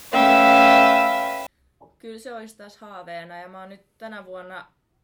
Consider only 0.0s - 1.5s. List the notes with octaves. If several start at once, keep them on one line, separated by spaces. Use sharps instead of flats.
A3 C#4 B4 E5 F5 G5